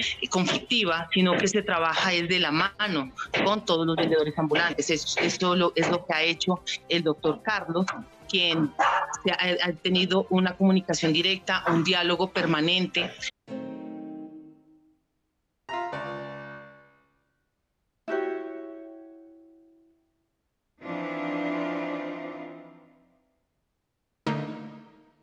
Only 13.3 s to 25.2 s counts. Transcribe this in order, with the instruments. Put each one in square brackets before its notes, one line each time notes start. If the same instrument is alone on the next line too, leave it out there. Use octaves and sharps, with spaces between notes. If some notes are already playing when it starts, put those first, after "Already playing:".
[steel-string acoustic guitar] D#3 F#3 A3 C4 D#4
[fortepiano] F4 E5 A#5
C#2 D5 C#6
[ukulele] E4 F#4 G4 C#5
[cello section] E3 F3 C4 D4 D#4 F4
[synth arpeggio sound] D3 A3 A#3 D#4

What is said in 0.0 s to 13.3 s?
conflictiva sino que se trabaja es de la mano con todos los vendedores ambulantes. Esto lo, es lo que ha hecho el doctor Carlos quien ha tenido una comunicación directa, un diálogo permanente